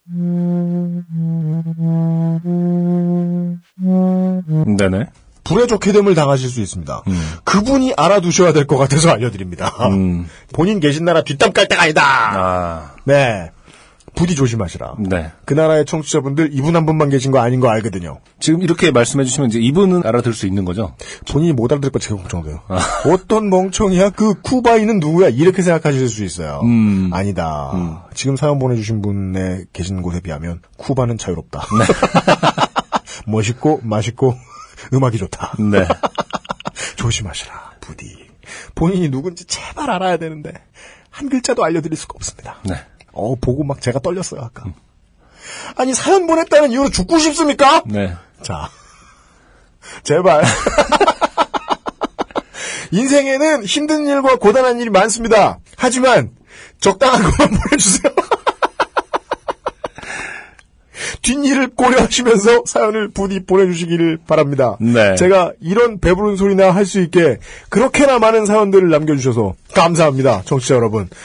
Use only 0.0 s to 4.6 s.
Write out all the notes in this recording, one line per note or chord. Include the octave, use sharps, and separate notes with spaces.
F3
E3
D#3
E3
E3
E3
F3
F#3
D#3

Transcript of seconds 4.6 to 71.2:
네, 네. 불의 좋게 됨을 당하실 수 있습니다. 그분이 알아두셔야 될것 같아서 알려드립니다. 음. 본인 계신 나라 뒷담 깔 때가 아니다. 아. 네. 부디 조심하시라. 네. 그 나라의 청취자분들 이분 한 분만 계신 거 아닌 거 알거든요. 지금 이렇게 말씀해 주시면 이제 이분은 알아들 수 있는 거죠? 본인이 못 알아들을까 제가 걱정돼요. 어떤 멍청이야? 그 쿠바인은 누구야? 이렇게 생각하실 수 있어요. 음. 아니다. 지금 사연 보내주신 분의 계신 곳에 비하면 쿠바는 자유롭다. 멋있고 맛있고 음악이 좋다. 네. 조심하시라. 부디. 본인이 누군지 제발 알아야 되는데 한 글자도 알려드릴 수가 없습니다. 네. 어 보고 막 제가 떨렸어요 아까. 아니 사연 보냈다는 이유로 죽고 싶습니까? 네. 자, 제발. 인생에는 힘든 일과 고단한 일이 많습니다. 하지만 적당한 것만 보내주세요. 뒷일을 고려하시면서 사연을 부디 보내주시기를 바랍니다. 네. 제가 이런 배부른 소리나 할수 있게 그렇게나 많은 사연들을 남겨주셔서 감사합니다. 청취자 여러분.